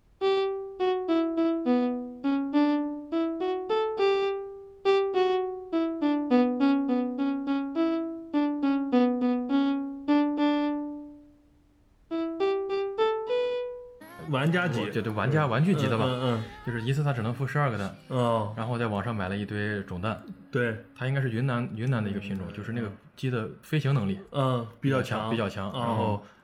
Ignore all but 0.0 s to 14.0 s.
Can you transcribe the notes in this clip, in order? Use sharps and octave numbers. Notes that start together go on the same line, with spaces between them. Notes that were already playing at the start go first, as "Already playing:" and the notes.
G4
F#4
E4
E4
B3
C#4
D4
E4
F#4
A4
G4
G4
F#4
E4
D4
B3
C#4
B3
C#4
C#4
E4
D4
C#4
B3
B3
C#4
D4
D4
E4
G4
G4
A4
B4